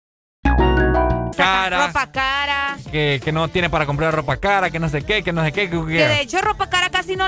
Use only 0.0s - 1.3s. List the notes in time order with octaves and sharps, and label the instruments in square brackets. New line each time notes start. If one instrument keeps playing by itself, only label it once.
[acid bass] B1 [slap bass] C#4 [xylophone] G#5 G#6
[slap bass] C3 A3 [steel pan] E4 F#4 A#5
[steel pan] D#4 F#4 [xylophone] F#6 G#6
[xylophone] E5 F#5 B5 [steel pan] G5
[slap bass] A#1